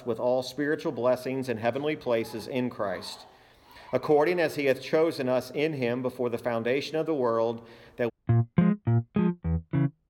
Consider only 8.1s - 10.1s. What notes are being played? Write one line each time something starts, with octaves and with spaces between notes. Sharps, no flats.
A#2
F3 G#3
A#2
F3 G#3
E2
C#3 E3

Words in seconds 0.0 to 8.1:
with all spiritual blessings in heavenly places in Christ, according as he hath chosen us in him before the foundation of the world, that